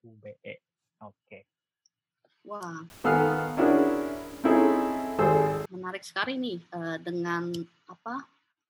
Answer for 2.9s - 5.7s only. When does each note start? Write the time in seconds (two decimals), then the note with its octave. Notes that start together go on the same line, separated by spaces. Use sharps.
3.04 D#3 B3 A4 F5 G#5 F6
3.57 C#4 D4 E4 F#4 G#4 A#4
4.44 C4 C#4 D#4 E4 G#4 A4
5.18 G#1 G3 G#4 A4 C5 E6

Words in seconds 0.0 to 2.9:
U B E. Oke. Wah,